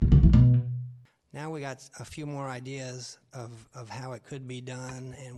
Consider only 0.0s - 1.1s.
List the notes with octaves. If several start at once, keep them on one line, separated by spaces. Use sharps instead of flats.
B2
C#3
E3
B2